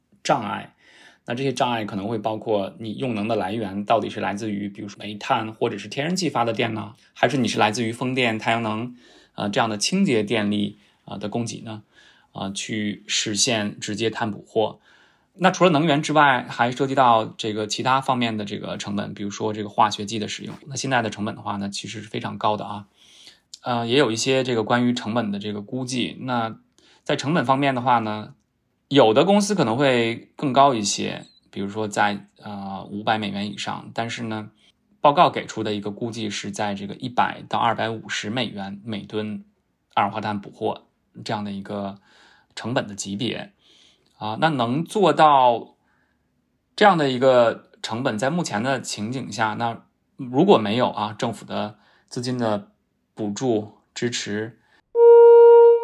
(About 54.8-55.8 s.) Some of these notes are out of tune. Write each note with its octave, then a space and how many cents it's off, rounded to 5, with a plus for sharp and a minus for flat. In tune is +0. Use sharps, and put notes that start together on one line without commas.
A#4 +10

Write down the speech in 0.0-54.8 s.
障碍。那这些障碍可能会包括你用能的来源到底是来自于，比如说煤炭或者是天然气发的电呢，还是你是来自于风电、太阳能啊这样的清洁电力啊的供给呢？啊，去实现直接碳捕获。那除了能源之外，还涉及到这个其他方面的这个成本，比如说这个化学剂的使用。那现在的成本的话呢，其实是非常高的啊。呃，也有一些这个关于成本的这个估计。那在成本方面的话呢，有的公司可能会更高一些，比如说在呃五百美元以上。但是呢，报告给出的一个估计是在这个一百到二百五十美元每吨二氧化碳捕获这样的一个成本的级别啊，那能做到这样的一个成本，在目前的情景下，那如果没有啊政府的资金的补助支持